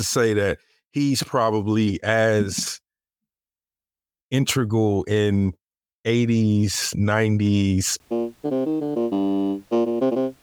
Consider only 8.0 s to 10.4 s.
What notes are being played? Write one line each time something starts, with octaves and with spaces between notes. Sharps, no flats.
A#2
D3
C3
D#3
D3
A#2
G2
A#2
A#2
C3
A#2
C3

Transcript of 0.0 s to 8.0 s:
to say that he's probably as integral in 80s, 90s